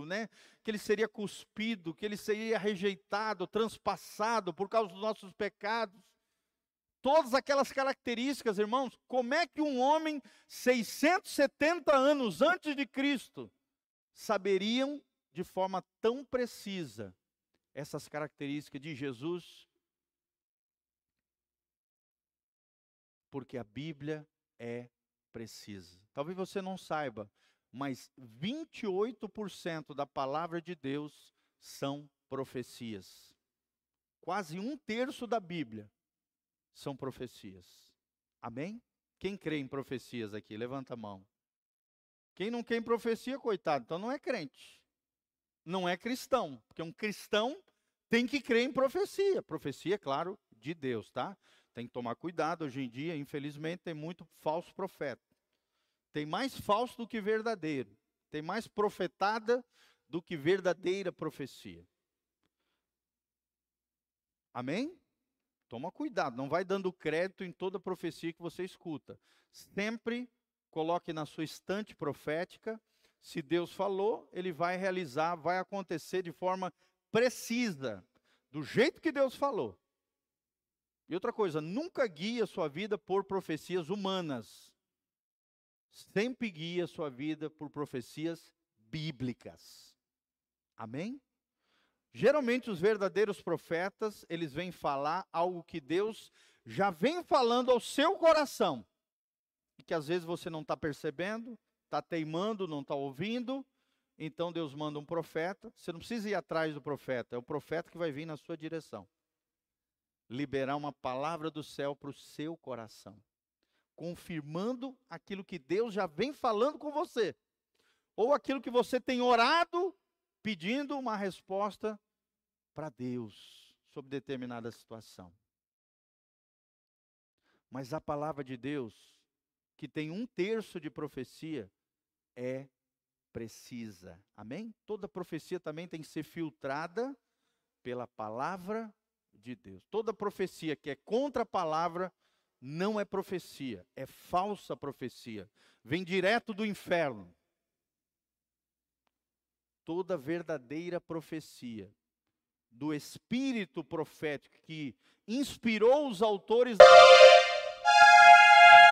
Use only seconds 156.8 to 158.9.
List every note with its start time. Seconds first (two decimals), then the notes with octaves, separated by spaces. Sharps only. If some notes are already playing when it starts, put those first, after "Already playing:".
Already playing: C5 D5 D#5 F5
157.83 F5 G#5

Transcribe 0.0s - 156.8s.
né? que ele seria cuspido, que ele seria rejeitado, transpassado por causa dos nossos pecados. Todas aquelas características, irmãos, como é que um homem 670 anos antes de Cristo saberiam de forma tão precisa essas características de Jesus? Porque a Bíblia é precisa. Talvez você não saiba, mas 28% da palavra de Deus são profecias. Quase um terço da Bíblia são profecias. Amém? Quem crê em profecias aqui? Levanta a mão. Quem não crê em profecia, coitado, então não é crente. Não é cristão. Porque um cristão tem que crer em profecia. Profecia, claro, de Deus, tá? Tem que tomar cuidado. Hoje em dia, infelizmente, tem muito falso profeta. Tem mais falso do que verdadeiro. Tem mais profetada do que verdadeira profecia. Amém? Toma cuidado, não vai dando crédito em toda profecia que você escuta. Sempre coloque na sua estante profética. Se Deus falou, ele vai realizar, vai acontecer de forma precisa, do jeito que Deus falou. E outra coisa, nunca guie a sua vida por profecias humanas. Sempre guie a sua vida por profecias bíblicas. Amém? Geralmente os verdadeiros profetas, eles vêm falar algo que Deus já vem falando ao seu coração. E que às vezes você não está percebendo, está teimando, não está ouvindo. Então Deus manda um profeta. Você não precisa ir atrás do profeta, é o profeta que vai vir na sua direção liberar uma palavra do céu para o seu coração, confirmando aquilo que Deus já vem falando com você, ou aquilo que você tem orado pedindo uma resposta para Deus sobre determinada situação. Mas a palavra de Deus, que tem um terço de profecia, é precisa. Amém? Toda profecia também tem que ser filtrada pela palavra de Deus. Toda profecia que é contra a palavra não é profecia, é falsa profecia. Vem direto do inferno. Toda verdadeira profecia do espírito profético que inspirou os autores